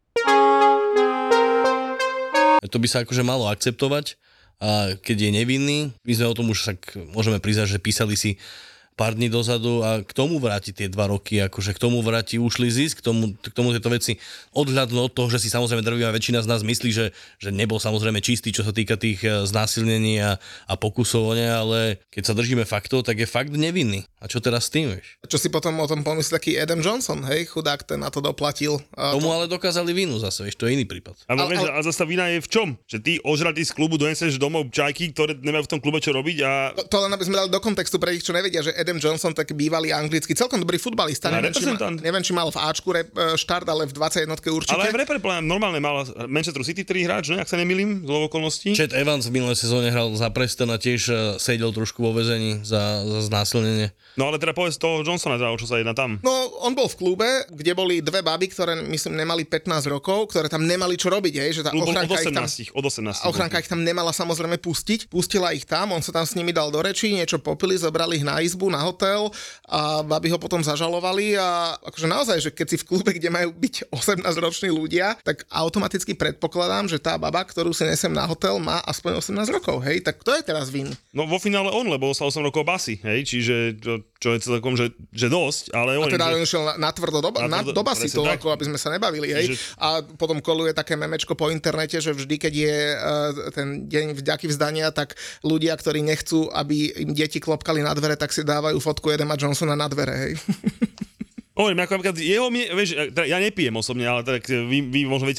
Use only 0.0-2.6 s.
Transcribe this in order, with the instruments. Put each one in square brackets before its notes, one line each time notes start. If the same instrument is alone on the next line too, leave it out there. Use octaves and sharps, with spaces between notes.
[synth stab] A#4
[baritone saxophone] C#4 [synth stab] G#4
[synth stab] G#4
[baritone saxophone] C4 [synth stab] G#4
[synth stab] A#4
C5
C5
[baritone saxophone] D#4 [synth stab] C#5